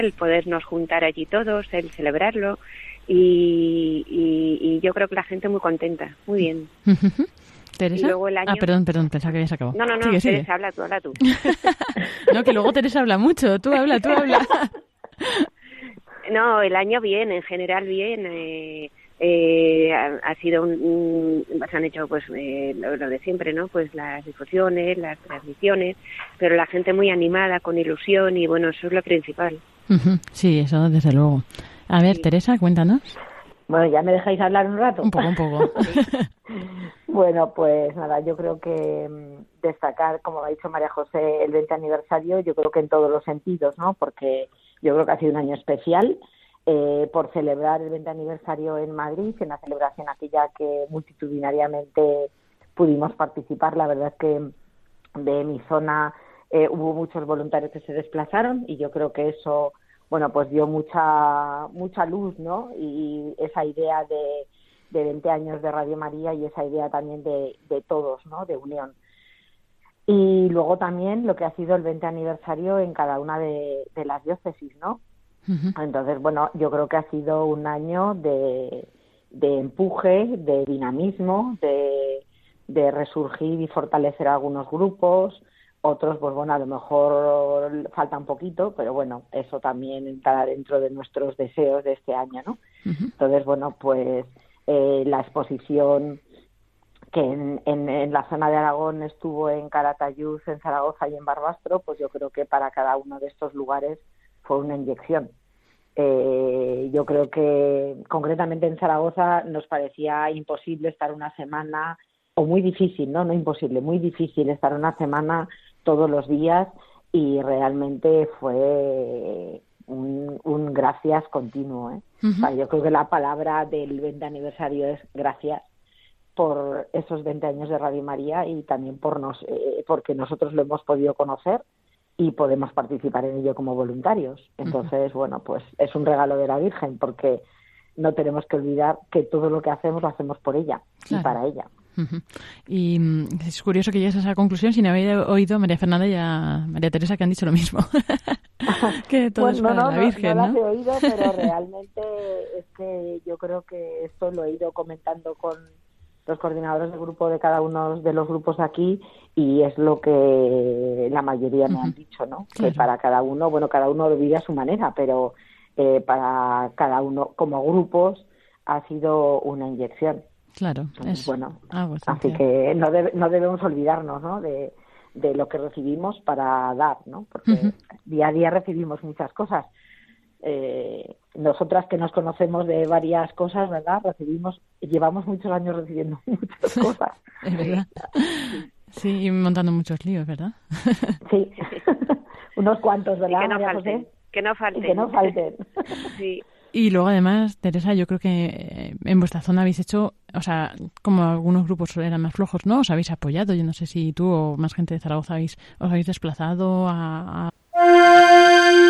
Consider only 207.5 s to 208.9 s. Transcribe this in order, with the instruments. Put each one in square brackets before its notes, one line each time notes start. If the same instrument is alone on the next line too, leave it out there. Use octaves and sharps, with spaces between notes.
[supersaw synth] F4 G6 [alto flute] F5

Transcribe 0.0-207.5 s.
El podernos juntar allí todos, el celebrarlo y, y, y yo creo que la gente muy contenta, muy bien. Teresa. Y luego el Ah, año- perdón, perdón, pensaba que habías acabado. No, no, no, Sigue, sigue. Teresa, habla tú, habla tú. no, que luego Teresa habla mucho. Tú habla, tú habla. No, el año bien, en general bien. Eh, eh, ha, ha sido un, un- se han hecho pues eh, lo, lo de siempre, ¿no? Pues las difusiones, las transmisiones, pero la gente muy animada, con ilusión y bueno, eso es lo principal. Ujú, sí, eso desde luego. A ver, Teresa, cuéntanos. Bueno, ¿ya me dejáis hablar un rato? Un poco, un poco. Bueno, pues nada, yo creo que mm, destacar, como ha dicho María José, el 20 aniversario, yo creo que en todos los sentidos, ¿no? Porque yo creo que ha sido un año especial eh, por celebrar el 20 aniversario en Madrid, en la celebración aquella que multitudinariamente pudimos participar. La verdad es que de mi zona eh, hubo muchos voluntarios que se desplazaron y yo creo que eso, bueno, pues dio mucha mucha luz, ¿no? Y esa idea de de 20 años de Radio María y esa idea también de, todos, ¿no? De unión. Y luego también lo que ha sido el 20 aniversario en cada una de las diócesis, ¿no? Entonces, bueno, yo creo que ha sido un año de, de empuje, de dinamismo, de, de resurgir y fortalecer algunos grupos, otros, pues bueno, a lo mejor falta un poquito, pero bueno, eso también entra dentro de nuestros deseos de este año, ¿no? Entonces, bueno, pues eh, la exposición que en, en, la zona de Aragón estuvo en Caratayud, en Zaragoza y en Barbastro, pues yo creo que para cada uno de estos lugares fue una inyección. Eh, yo creo que concretamente en Zaragoza nos parecía imposible estar una semana, o muy difícil, no, no imposible, muy difícil estar una semana todos los días y realmente fue un, un gracias continuo. ¿eh? yo creo que la palabra del 20 aniversario es gracias por esos 20 años de Radio María y también por nos, eh, porque nosotros lo hemos podido conocer y podemos participar en ello como voluntarios. Entonces, bueno, pues es un regalo de la Virgen porque no tenemos que olvidar que todo lo que hacemos lo hacemos por ella y para ella. Y mm, es curioso que llegues a esa conclusión sin haber oído a María Fernanda y a María Teresa que han dicho lo mismo. que todo es para la Virgen, ¿no? No, he oído, pero realmente es que yo creo que esto lo he ido comentando con los coordinadores de grupo de cada uno de los grupos aquí y es lo que la mayoría me han dicho, ¿no? Que para cada uno, bueno, cada uno lo vive a su manera, pero eh, para cada uno como grupos ha sido una inyección. Claro, es bueno. así que no, no debemos olvidarnos, ¿no? De, de lo que recibimos para dar, ¿no? Porque día a día recibimos muchas cosas. Eh, nosotras que nos conocemos de varias cosas, ¿verdad? Recibimos, llevamos muchos años recibiendo muchas cosas. es verdad. Sí, y montando muchos líos, ¿verdad? sí, unos cuantos, ¿verdad? que no falten. Que no falten. Y que no falten. sí. Y luego además, Teresa, yo creo que eh, en vuestra zona habéis hecho, o sea, como algunos grupos eran más flojos, ¿no? Os habéis apoyado. Yo no sé si tú o más gente de Zaragoza habéis, os habéis desplazado a,